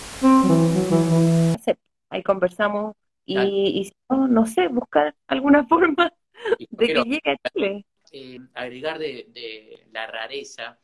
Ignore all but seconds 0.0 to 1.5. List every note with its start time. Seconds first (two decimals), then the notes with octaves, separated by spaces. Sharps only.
0.23 C4
0.43 F#3
0.49 E3
0.74 F#3
0.91 E3
1.08 E3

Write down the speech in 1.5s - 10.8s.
hacer. Ahí conversamos y, no, no sé, buscar alguna forma de que llegue a Chile. Eh, agregar de, la rareza